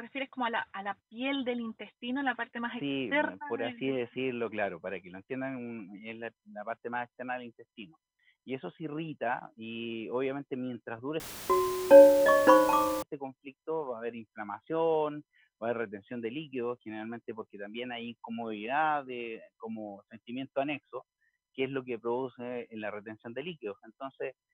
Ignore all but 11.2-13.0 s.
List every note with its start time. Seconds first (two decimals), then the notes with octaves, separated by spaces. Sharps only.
11.50 F#4
11.91 D4 C#5 A5
12.26 D#5 C#6
12.47 D#4 C5 B5 C#6
12.69 A5 D6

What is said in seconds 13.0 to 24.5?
este conflicto va a haber inflamación, va a haber retención de líquidos, generalmente porque también hay incomodidad de, como sentimiento anexo, que es lo que produce la retención de líquidos. Entonces,